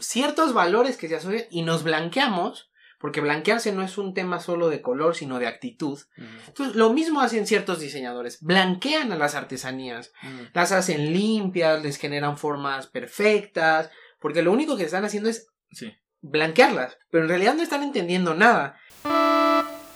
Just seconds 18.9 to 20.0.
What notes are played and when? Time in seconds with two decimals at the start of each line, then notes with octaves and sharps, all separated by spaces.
19.05 D4
19.10 E4
19.14 E5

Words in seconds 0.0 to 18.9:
ciertos valores que se asocian y nos blanqueamos, porque blanquearse no es un tema solo de color, sino de actitud. Entonces, lo mismo hacen ciertos diseñadores, blanquean a las artesanías, las hacen limpias, les generan formas perfectas, porque lo único que están haciendo es Sí. blanquearlas, pero en realidad no están entendiendo nada.